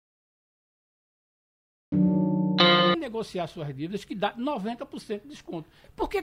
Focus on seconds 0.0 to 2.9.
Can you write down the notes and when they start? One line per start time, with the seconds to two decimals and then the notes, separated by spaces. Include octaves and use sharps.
1.92 D#3 F#3 D4
2.60 F3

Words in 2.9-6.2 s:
negociar suas dívidas que dá 90% de desconto. Por que,